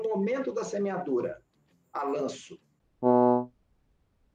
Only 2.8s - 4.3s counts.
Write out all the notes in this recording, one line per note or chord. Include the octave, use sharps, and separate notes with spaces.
B2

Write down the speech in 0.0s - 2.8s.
no momento da semeadura, a lanço.